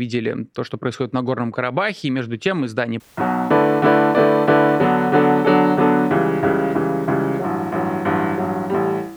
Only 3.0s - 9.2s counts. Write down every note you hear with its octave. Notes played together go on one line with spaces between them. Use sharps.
B1 B2 F#3
D3 A3 E4 B4 D5
D3 A3 E4 B4 D5
D3 A3 E4 B4 D5
D3 A3 E4 B4 D5
D3 F#3 B3 D4 A4
D3 F#3 B3 D4 A4
D3 F#3 B3 D4 A4
D3 F#3 B3 D4 A4
C#2 C#3 E3 G3
C#2 C#3 E3 G3
C#2 C#3 E3 G3
C#2 C#3 E3 G3
A1 G2 F#3
A1 G2 F#3
A1 G2 F#3
A1 G2 F#3
A1 A2 G3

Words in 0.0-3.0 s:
видели то, что происходит на Горном Карабахе. И между тем издание